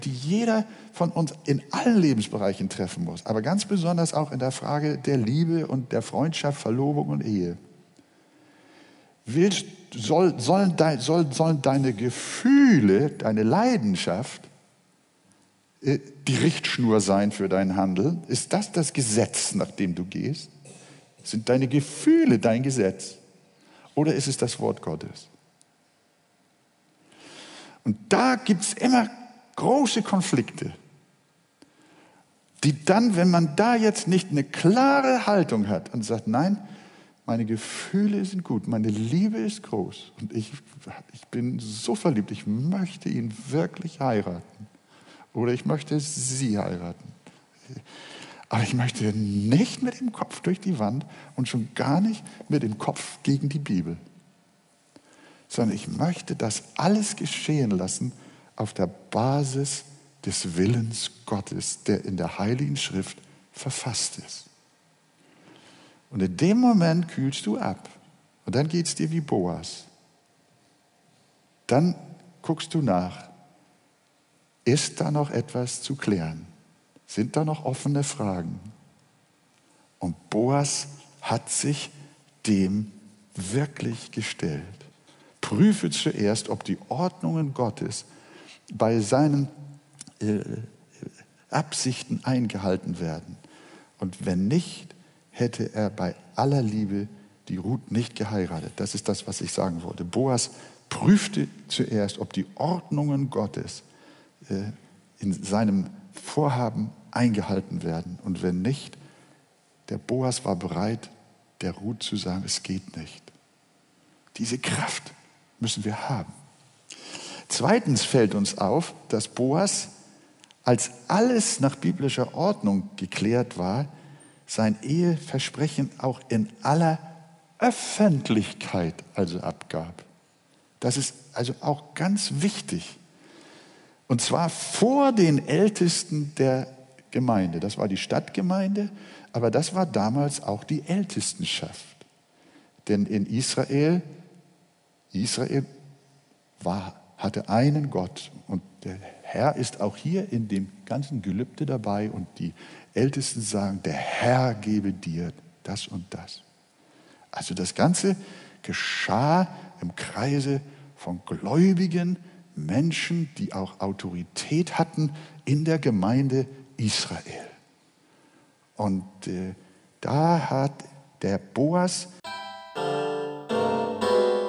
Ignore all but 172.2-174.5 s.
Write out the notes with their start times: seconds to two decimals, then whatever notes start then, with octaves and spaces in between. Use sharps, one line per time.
172.25 E4 G5
172.76 D3 F3 G3
173.50 G2 C3 D#3 A3 A#3
174.01 G3 G#3 B3 C4 E4 F#4